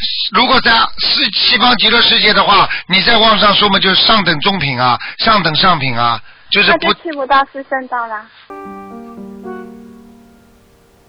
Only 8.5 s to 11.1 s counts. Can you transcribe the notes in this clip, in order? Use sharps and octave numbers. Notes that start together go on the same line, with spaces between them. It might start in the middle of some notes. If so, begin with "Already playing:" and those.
Already playing: D4 G4
G3
A#3
G3
A#3 F#4